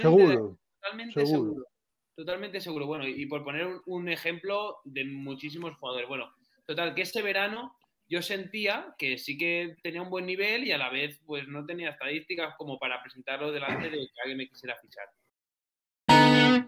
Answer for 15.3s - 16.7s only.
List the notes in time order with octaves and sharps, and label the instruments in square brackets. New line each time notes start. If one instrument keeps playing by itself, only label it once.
[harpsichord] D2 D#4 [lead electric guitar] B3 [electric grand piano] A#5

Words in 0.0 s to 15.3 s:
Seguro. Totalmente seguro. Totalmente seguro. Bueno, y por poner un, ejemplo de muchísimos jugadores. Bueno, total, que este verano yo sentía que sí que tenía un buen nivel y a la vez pues no tenía estadísticas como para presentarlo delante de que alguien me quisiera fichar.